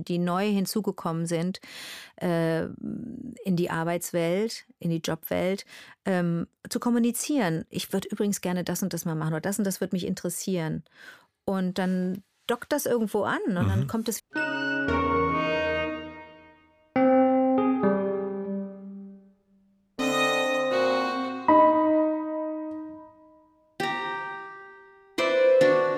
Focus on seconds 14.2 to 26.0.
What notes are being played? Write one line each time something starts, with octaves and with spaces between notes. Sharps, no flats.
C#3 D#4 F#6 E7
E2 A#4 C#6
D#4
C4
G#4
G3
D3 C4 D#5 D#6
A#2 F#4 C5
D#4 B5
G4 A#5
B4 C5 D5 E5
D4 F#4